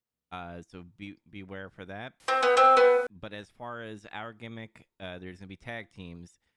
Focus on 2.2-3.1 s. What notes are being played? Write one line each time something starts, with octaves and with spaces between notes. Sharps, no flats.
C4
B3
C4
B3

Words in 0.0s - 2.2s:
Uh, so be beware for that.